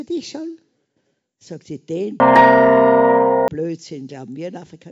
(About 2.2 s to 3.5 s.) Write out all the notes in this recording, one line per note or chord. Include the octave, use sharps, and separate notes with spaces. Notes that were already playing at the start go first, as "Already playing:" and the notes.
Already playing: C3 G3 A#3 C6
A#5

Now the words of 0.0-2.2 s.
du dich schon? Sagt sie, den